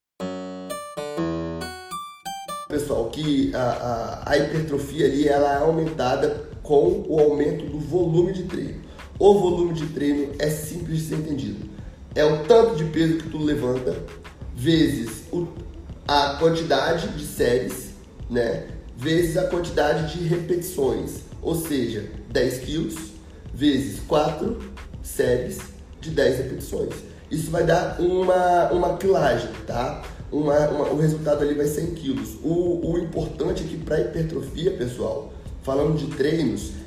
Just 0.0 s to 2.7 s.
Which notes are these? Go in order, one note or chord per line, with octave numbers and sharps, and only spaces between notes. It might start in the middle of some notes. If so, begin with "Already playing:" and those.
F#2
D5
D3
E2
F#4
D6
G5
D5